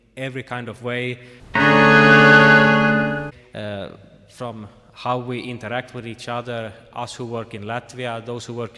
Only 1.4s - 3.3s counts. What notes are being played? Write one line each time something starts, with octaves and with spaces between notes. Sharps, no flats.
D3 A3 C#4 D4 G#4 C#5 A#5 F#6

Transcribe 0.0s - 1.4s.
every kind of way,